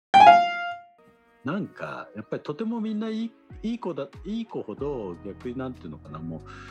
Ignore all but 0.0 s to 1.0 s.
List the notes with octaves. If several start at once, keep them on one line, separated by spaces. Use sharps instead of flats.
G5
G#5
F5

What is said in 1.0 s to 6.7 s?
なんかやっぱりとてもみんないいいい子だいい子ほど逆になんていうのかなもう